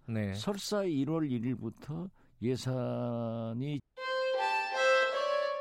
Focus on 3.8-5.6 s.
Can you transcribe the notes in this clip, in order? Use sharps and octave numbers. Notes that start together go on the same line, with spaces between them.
C5
G4 A5
C5 E5
C#5 D5